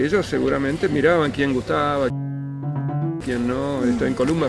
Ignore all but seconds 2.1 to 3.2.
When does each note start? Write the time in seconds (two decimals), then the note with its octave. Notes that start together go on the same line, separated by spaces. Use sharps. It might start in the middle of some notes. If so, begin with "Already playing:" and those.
Already playing: F#1 C#3
2.63 D3
2.76 C#3
2.88 D3
3.02 E3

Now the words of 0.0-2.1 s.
ellos seguramente miraban quién gustaba,